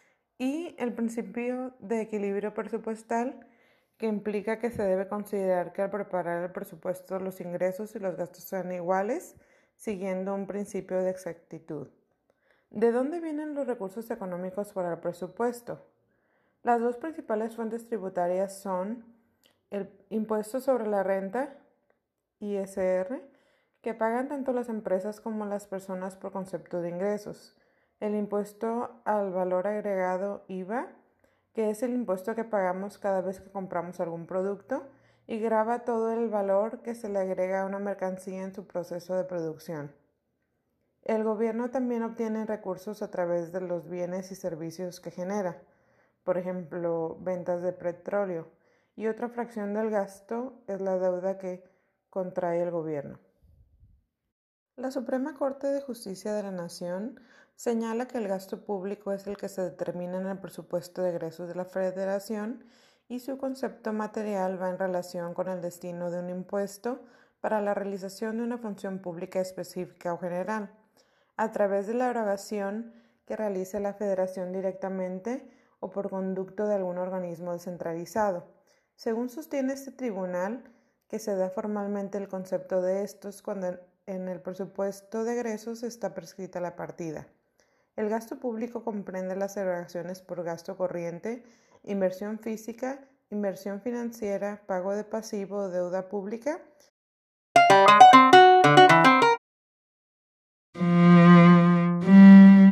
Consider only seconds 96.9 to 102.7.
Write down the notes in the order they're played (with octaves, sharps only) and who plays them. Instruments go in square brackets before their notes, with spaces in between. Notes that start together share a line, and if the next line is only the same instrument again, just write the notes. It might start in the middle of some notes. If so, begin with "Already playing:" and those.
[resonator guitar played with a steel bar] F5
G3
G#3
F#5
C4
F#4
D3
F#4
E3
C4
A#4
[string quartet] F3
G3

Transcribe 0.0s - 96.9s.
Y el principio de equilibrio presupuestal, que implica que se debe considerar que al preparar el presupuesto los ingresos y los gastos sean iguales, siguiendo un principio de exactitud. ¿De dónde vienen los recursos económicos para el presupuesto? Las dos principales fuentes tributarias son el impuesto sobre la renta, ISR, que pagan tanto las empresas como las personas por concepto de ingresos. El impuesto al valor agregado IVA, que es el impuesto que pagamos cada vez que compramos algún producto y graba todo el valor que se le agrega a una mercancía en su proceso de producción. El gobierno también obtiene recursos a través de los bienes y servicios que genera, por ejemplo, ventas de petróleo, y otra fracción del gasto es la deuda que contrae el gobierno. La Suprema Corte de Justicia de la Nación señala que el gasto público es el que se determina en el presupuesto de egresos de la Federación y su concepto material va en relación con el destino de un impuesto para la realización de una función pública específica o general, a través de la erogación que realice la Federación directamente o por conducto de algún organismo descentralizado. Según sostiene este tribunal, que se da formalmente el concepto de estos cuando en el presupuesto de egresos está prescrita la partida. El gasto público comprende las erogaciones por gasto corriente, inversión física, inversión financiera, pago de pasivo o deuda pública